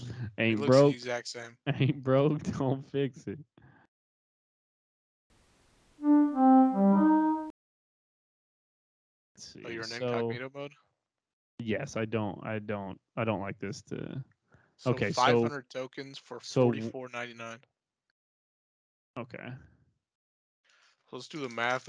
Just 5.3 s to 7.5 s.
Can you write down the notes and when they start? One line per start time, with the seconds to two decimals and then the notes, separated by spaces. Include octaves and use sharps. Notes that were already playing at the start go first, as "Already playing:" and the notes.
6.01 D4
6.32 C4
6.72 G3
6.94 D#4